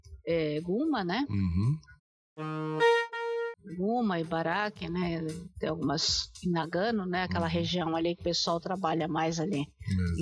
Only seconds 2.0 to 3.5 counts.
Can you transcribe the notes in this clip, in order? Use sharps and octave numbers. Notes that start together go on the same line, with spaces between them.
D#3
A#4
A#4